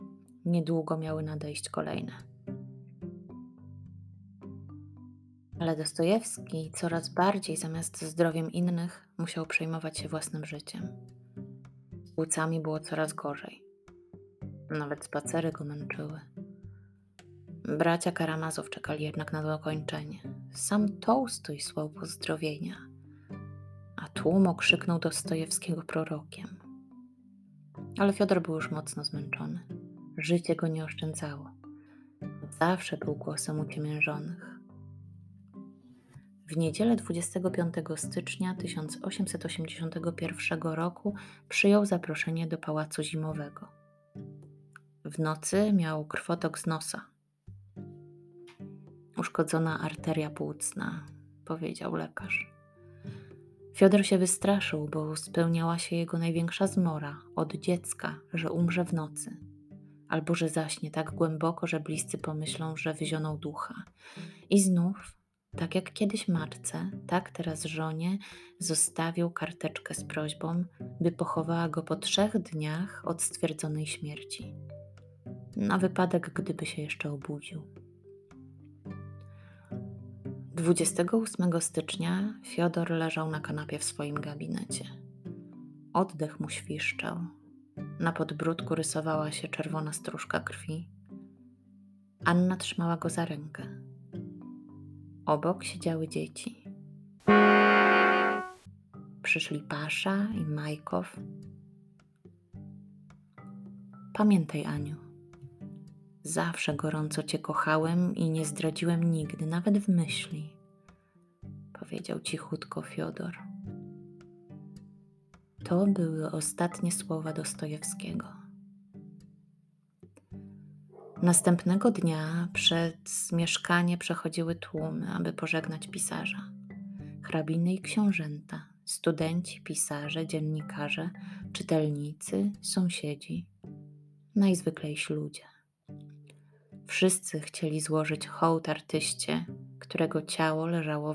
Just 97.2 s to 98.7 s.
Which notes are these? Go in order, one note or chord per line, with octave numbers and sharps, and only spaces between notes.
F#2 A#2 F3 G#3 F#4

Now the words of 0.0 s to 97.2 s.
Niedługo miały nadejść kolejne. Ale Dostojewski coraz bardziej zamiast zdrowiem innych musiał przejmować się własnym życiem. Z płucami było coraz gorzej. Nawet spacery go męczyły. Bracia Karamazow czekali jednak na dokończenie. Sam Tołstój słał pozdrowienia– tłum okrzyknął Dostojewskiego prorokiem. Ale Fiodor był już mocno zmęczony. Życie go nie oszczędzało. Zawsze był głosem uciemiężonych. W niedzielę 25 stycznia 1881 roku przyjął zaproszenie do pałacu zimowego. W nocy miał krwotok z nosa. Uszkodzona arteria płucna, powiedział lekarz. Fiodor się wystraszył, bo spełniała się jego największa zmora od dziecka, że umrze w nocy, albo że zaśnie tak głęboko, że bliscy pomyślą, że wyzionął ducha. I znów, tak jak kiedyś matce, tak teraz żonie, zostawił karteczkę z prośbą, by pochowała go po trzech dniach od stwierdzonej śmierci. Na wypadek, gdyby się jeszcze obudził. 28 stycznia Fiodor leżał na kanapie w swoim gabinecie. Oddech mu świszczał. Na podbródku rysowała się czerwona stróżka krwi. Anna trzymała go za rękę. Obok siedziały dzieci.